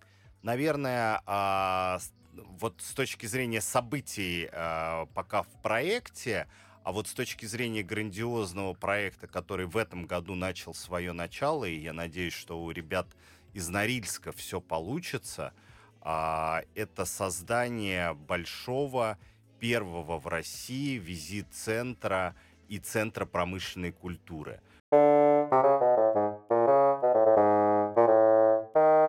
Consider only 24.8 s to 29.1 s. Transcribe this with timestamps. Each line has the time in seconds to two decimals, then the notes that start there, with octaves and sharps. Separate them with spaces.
24.93 D3
25.52 C3
25.63 C#3
25.81 B2
25.97 A2
26.15 G#2
26.50 A#2
26.67 C#3
27.03 B2
27.14 A2
27.26 A2
27.37 G#2
27.96 A#2
28.07 A2
28.76 D#3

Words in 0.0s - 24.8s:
Наверное, а, вот с точки зрения событий а, пока в проекте, а вот с точки зрения грандиозного проекта, который в этом году начал свое начало, и я надеюсь, что у ребят из Норильска все получится– а, это создание большого, первого в России визит-центра и центра промышленной культуры.